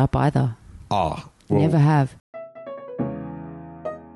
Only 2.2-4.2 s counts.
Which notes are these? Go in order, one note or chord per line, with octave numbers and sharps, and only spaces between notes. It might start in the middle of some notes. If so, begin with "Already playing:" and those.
E5
E5
C#5
C#5
B4
E2 C#3 E3 G#3 C#5
D#5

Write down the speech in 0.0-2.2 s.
up either. Oh, Never have.